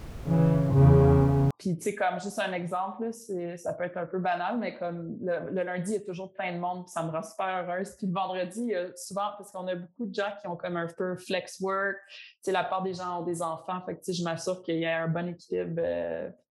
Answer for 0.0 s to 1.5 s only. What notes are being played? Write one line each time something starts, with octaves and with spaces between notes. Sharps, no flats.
C#3 E3
E2 C#3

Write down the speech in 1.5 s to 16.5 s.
Puis, tu sais, comme juste un exemple, ça peut être un peu banal, mais comme le, lundi, il y a toujours plein de monde, puis ça me rend super heureuse. Puis le vendredi, il y a souvent, parce qu'on a beaucoup de gens qui ont comme un peu flex work, tu sais, la part des gens ont des enfants, fait que, tu sais, je m'assure qu'il y a un bon équilibre euh,